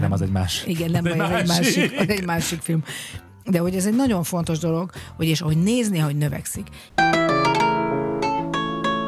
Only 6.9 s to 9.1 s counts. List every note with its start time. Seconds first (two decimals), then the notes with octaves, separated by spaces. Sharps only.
6.98 E3 G5
7.13 E4 E5
7.29 C#3 D5
7.45 C#3 A#4
7.55 A4
7.60 A3 A#4
7.76 E4
7.91 C#3
8.07 E4
8.22 C#4 A4
8.38 E3
8.54 A3 C#5
8.69 F4
8.84 A3 C#5